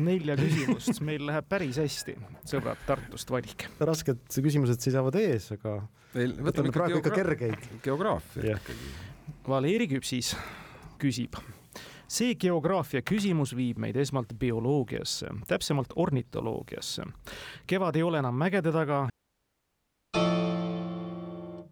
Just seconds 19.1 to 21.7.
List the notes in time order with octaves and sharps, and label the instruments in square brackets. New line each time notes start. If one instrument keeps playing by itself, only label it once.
[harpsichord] F2 A2 A4 D#6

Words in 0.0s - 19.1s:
nelja küsimust meil meil läheb päris hästi, sõbrad Tartust, valige. rasked küsimused seisavad ees, aga meil, võtame praegu ikka kergeid. geograafia ikkagi. Valeri Küpsis küsib see geograafia küsimus viib meid esmalt bioloogiasse, täpsemalt ornitoloogiasse. kevad ei ole enam mägede taga